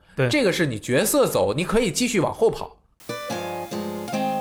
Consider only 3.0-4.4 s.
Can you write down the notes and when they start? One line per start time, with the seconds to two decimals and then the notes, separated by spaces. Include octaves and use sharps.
3.09 B4 D5
3.30 G2 F3 G#3 F5 G#5
3.71 G2 F3 G#3
4.08 F5
4.12 D#3 G#3 C4 D#5 G5